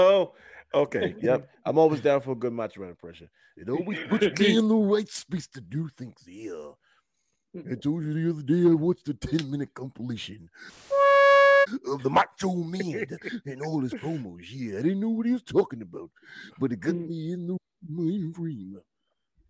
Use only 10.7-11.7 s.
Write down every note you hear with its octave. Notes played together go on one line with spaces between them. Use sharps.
C#5